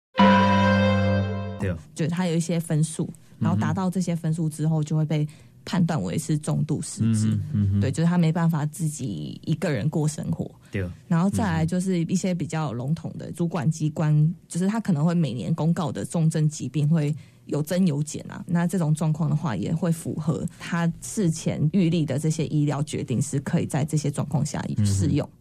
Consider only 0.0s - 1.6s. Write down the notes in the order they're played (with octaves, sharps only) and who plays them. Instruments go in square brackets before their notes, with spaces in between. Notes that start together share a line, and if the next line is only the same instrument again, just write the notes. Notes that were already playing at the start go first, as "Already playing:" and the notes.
[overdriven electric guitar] G2 [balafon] G3 [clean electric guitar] A4 B5 [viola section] C5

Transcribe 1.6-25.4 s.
对，就是他有一些分数，然后达到这些分数之后，就会被判断为是重度失智。嗯嗯，对，就是他没办法自己一个人过生活，对，然后再来就是一些比较笼统的主管机关，就是他可能会每年公告的重症疾病会有增有减啊。那这种状况的话，也会符合他事前预立的这些医疗决定，是可以在这些状况下适用。